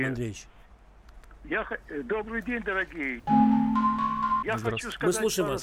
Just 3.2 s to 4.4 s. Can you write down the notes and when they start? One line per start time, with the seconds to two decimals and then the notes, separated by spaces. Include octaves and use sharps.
3.27 D#3 A3 C4 G#5
3.51 A5
3.75 C6
3.99 C#6
4.23 C6